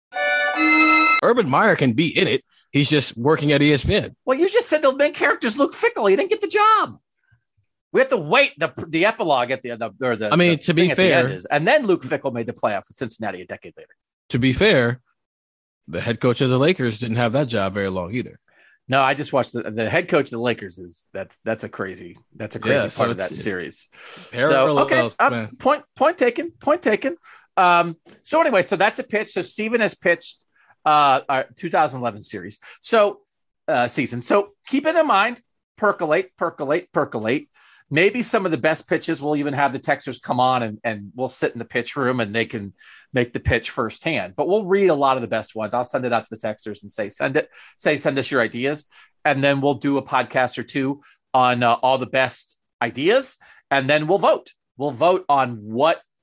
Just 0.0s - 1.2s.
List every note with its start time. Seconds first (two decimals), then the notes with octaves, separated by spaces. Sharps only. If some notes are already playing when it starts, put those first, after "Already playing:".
0.15 D5 F#5
0.56 D#4 E6 C7